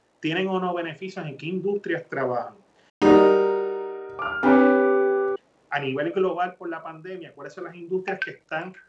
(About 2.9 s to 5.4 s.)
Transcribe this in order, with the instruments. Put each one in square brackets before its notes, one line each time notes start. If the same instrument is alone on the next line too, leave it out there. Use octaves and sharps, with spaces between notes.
[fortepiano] G3 D#4 [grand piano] F#4 A#4
[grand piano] D6 F6
[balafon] C4 D4 [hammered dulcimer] G4 [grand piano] B4 C#5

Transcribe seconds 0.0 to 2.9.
¿Tienen o no beneficios? ¿En qué industrias trabajan?